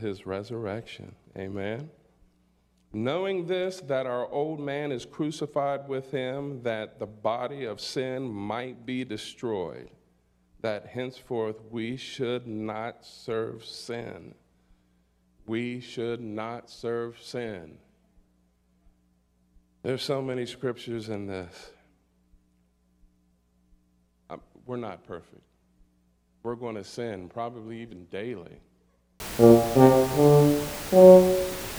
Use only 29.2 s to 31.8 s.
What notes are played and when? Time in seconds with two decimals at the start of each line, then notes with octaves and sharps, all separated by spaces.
29.39 A#2
29.76 C3
30.15 D3
30.92 F#3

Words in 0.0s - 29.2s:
his resurrection. Amen. Knowing this, that our old man is crucified with him, that the body of sin might be destroyed that henceforth we should not serve sin. We should not serve sin. There's so many scriptures in this. We're not perfect. We're going to sin, probably even daily.